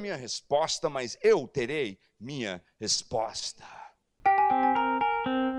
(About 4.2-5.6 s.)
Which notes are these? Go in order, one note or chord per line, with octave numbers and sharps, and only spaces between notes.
G4 G5
G#5
C4 G5
G#5
A#4 A#5
A#4 G#5
C4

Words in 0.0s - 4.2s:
minha resposta, mas eu terei minha resposta.